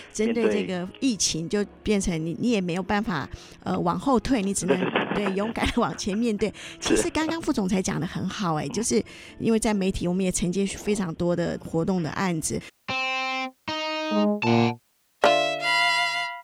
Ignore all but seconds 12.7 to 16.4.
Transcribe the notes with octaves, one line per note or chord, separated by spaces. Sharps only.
C4
D#4
G#3
A#2 F#5 A5
D3 F4 E5
F5 B5